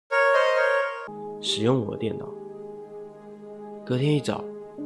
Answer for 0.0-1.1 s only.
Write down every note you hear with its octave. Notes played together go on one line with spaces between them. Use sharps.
A#4 C#5
C5 D#5
A#4 C#5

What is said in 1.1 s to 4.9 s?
使用我的电脑。隔天一早，